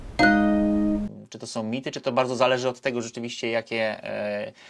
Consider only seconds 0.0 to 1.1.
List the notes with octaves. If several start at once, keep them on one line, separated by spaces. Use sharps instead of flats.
G#3 D#4 D#5 F5 F#6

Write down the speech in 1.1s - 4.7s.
czy to są mity, czy to bardzo zależy od tego rzeczywiście, jakie, e,